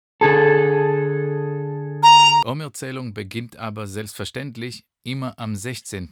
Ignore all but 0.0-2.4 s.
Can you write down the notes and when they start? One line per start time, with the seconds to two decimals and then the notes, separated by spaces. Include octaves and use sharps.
0.21 D3 G#4 A4
2.03 A#5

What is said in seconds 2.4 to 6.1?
Omerzählung beginnt aber selbstverständlich immer am 16.